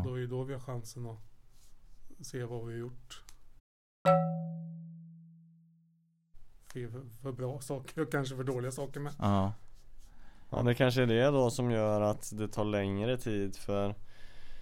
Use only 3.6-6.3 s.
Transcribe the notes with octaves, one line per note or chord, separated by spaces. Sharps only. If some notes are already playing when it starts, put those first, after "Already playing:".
E3 C#5 F#5 E6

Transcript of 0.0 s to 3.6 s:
då är det då vi har chansen att se vad vi har gjort